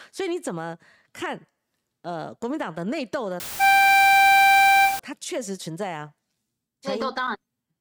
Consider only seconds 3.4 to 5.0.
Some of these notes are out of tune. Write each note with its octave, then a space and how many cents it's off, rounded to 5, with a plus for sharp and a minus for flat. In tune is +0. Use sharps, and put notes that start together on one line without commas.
G5 +5